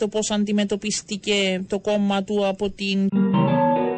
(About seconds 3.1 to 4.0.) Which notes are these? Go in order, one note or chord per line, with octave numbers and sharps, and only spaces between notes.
G3 A#3
C#2 E3 G3 C#5 A#5 C6
B3 C#5 D5 A5
B3 F#4 A#4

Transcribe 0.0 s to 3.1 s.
το πώς αντιμετωπίστηκε το κόμμα του από την